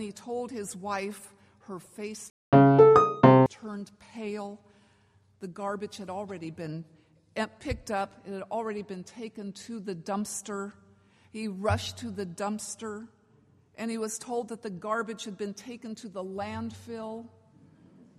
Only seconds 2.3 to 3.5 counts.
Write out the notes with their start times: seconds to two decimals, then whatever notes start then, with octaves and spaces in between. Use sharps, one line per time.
2.53 C#3
2.79 A4
2.96 D#6
3.23 C3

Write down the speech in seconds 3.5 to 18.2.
turned pale. The garbage had already been picked up, it had already been taken to the dumpster. He rushed to the dumpster and he was told that the garbage had been taken to the landfill.